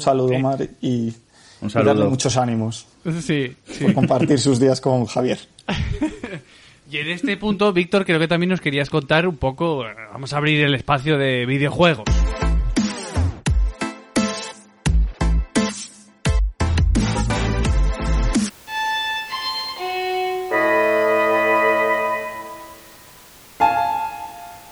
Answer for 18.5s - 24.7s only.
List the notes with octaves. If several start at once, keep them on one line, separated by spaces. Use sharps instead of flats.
A5
C6
F#4
A2 D#5 B5
F5 G#5 A5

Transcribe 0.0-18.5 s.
Un saludo, Eh, Mar, y, Un y darle saludo. muchos ánimos Sí, sí. por compartir sus días con Javier. Y en este punto, Víctor, creo que también nos querías contar un poco, eh, vamos a abrir el espacio de videojuegos.